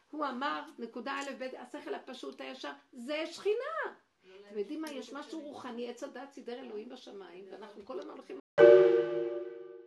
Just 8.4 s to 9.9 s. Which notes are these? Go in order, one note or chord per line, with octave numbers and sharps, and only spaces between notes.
F4 F#4 A#4 D5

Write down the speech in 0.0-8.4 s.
הוא אמר, נקודה א' ב', השכל הפשוט הישר, זה שכינה. אתם יודעים מה, יש משהו רוחני, עץ הדת סידר אלוהים בשמיים, ואנחנו כל הזמן הולכים